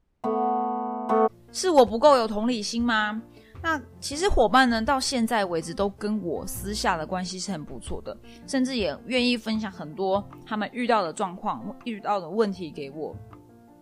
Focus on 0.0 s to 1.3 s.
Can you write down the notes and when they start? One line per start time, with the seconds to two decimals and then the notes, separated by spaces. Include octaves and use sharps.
0.24 A3 B3
1.09 A3 B3